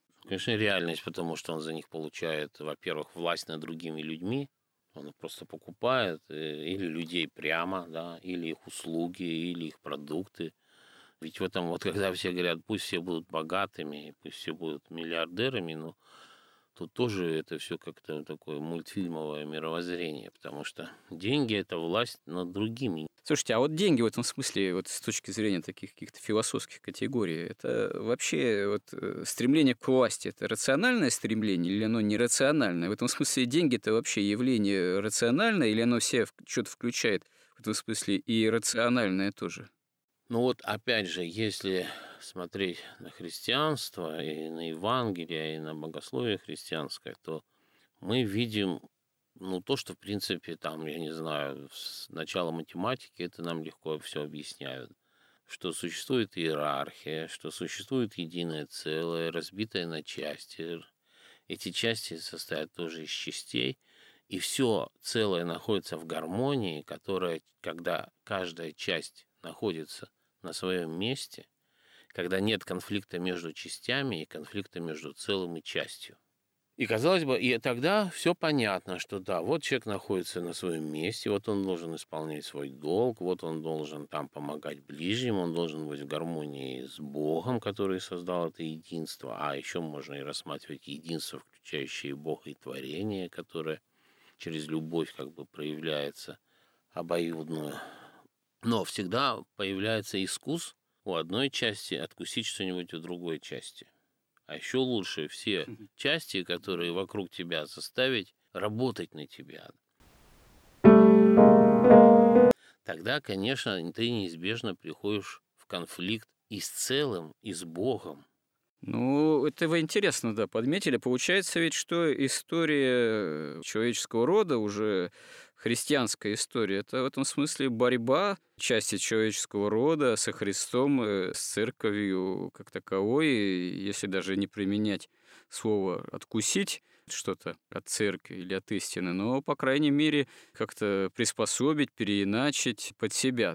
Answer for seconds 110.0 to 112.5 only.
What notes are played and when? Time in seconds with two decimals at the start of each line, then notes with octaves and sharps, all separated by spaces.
110.84 G3 A3
111.37 G#3 A#3
111.84 B3
111.90 G#3 A#3
112.35 B3